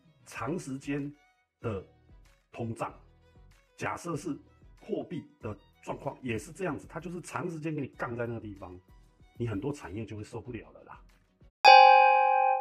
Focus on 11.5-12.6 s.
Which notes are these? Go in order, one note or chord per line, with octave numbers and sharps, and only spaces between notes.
C5 G5 G#5